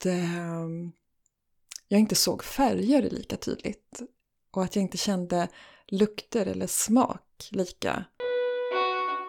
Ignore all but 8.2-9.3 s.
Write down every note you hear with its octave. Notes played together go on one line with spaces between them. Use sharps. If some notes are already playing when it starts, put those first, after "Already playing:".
Already playing: B4
F#4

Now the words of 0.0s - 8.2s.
eh, jag inte såg färger lika tydligt och att jag inte kände lukter eller smak lika